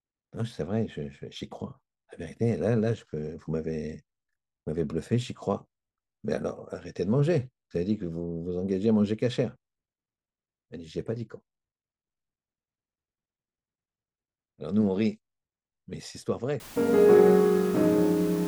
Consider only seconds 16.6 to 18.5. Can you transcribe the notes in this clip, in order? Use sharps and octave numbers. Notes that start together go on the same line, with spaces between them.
F#2 C#3 G#3 A#3 A#4
G#3 G#4
F#3 F#4
F#2 F3 G#3 D#4